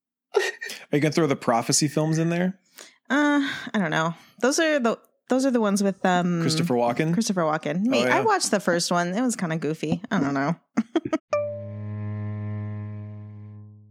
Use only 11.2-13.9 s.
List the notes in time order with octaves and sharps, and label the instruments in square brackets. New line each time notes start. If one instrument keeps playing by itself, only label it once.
[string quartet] G#2 [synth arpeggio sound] D5